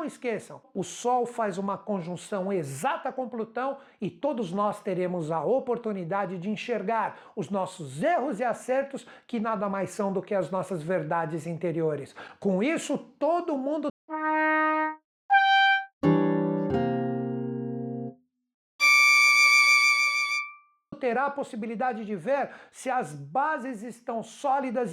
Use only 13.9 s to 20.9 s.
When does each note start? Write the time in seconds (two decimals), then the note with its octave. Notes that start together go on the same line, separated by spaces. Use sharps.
14.11 D#4
15.32 G5
16.03 E3 G3 D4 C#5
16.70 C3 A#3
18.80 D6 C#7